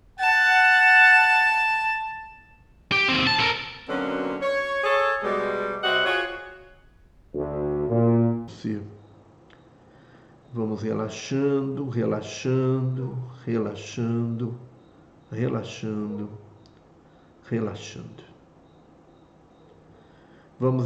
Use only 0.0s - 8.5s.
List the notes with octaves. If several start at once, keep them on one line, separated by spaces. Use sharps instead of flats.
F#5 A5
G4
D#2 C4
A5
A4 A#4
B2 D3 F#3 A#3 C4 C#4
C#5
G#4 A4 C#5
B2 G3 G#3
C3 G3 C4 F#4 D#5 F#5
F4 F#4 G#4 C#5
D2
A#2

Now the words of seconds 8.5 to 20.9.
ser. Vamos relaxando, relaxando, relaxando, relaxando, relaxando. Vamos